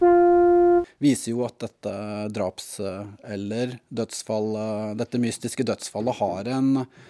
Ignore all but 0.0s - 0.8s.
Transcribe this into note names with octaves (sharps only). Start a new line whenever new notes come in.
F4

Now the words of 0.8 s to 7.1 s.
viser jo at dette draps- eller dødsfall, dette mystiske dødsfallet har en,